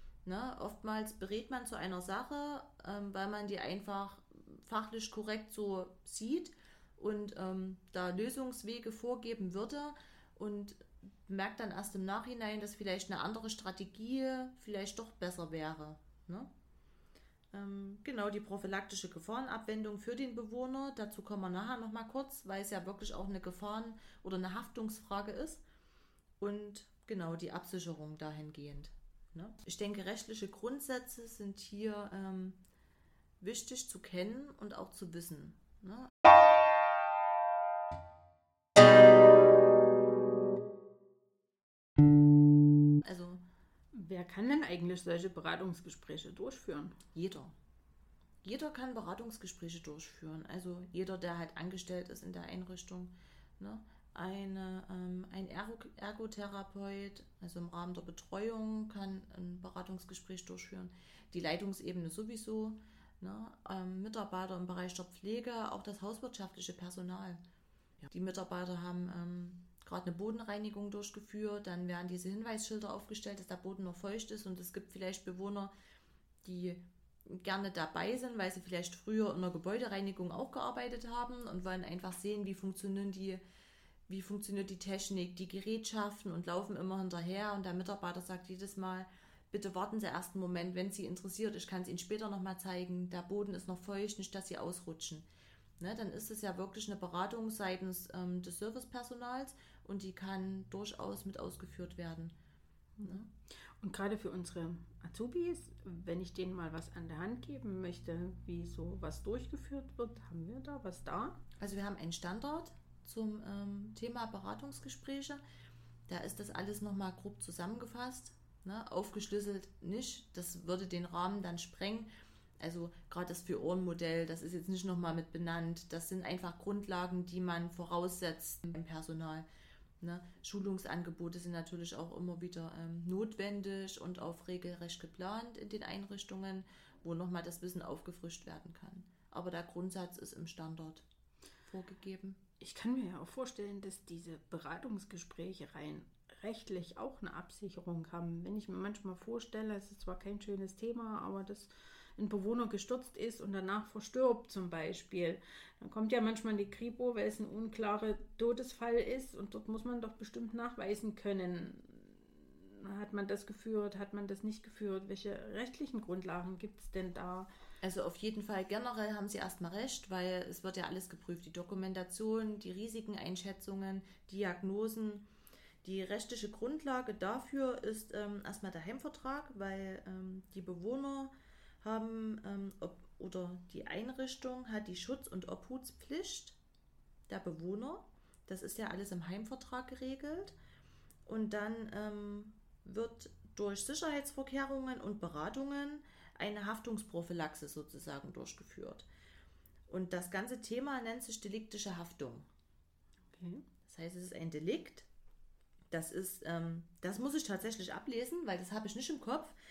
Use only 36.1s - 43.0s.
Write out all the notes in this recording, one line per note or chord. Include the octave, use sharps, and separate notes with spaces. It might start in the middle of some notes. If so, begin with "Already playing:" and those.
D#5 F5 G5 A5 B5 C#6
B2 G3 G#3 D#4
D3